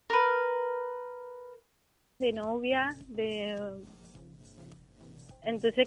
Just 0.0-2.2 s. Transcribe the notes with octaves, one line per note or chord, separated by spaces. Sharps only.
A#4 B4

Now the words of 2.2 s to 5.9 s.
de novia, de... Entonces